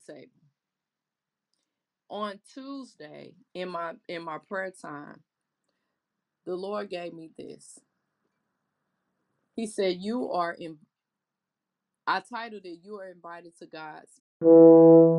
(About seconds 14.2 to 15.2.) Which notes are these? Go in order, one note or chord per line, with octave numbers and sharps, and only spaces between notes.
E3